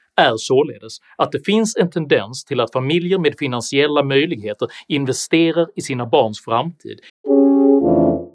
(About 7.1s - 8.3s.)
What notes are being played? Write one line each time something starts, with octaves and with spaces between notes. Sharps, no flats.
C#4 G4 G#4
F2 C#3 E3 A3 D4 F4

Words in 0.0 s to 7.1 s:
är således att det finns en tendens till att familjer med finansiella möjligheter investerar i sina barns framtid